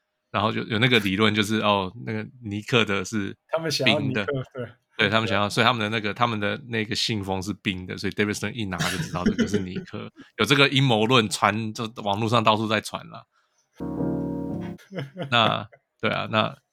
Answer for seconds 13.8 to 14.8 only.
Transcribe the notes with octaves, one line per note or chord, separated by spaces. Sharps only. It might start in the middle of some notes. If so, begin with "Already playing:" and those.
Already playing: D#2 C#3 F3 A#3 D#4
D#2 C#3 F3 A#3 D#4
G#1 G#2 F3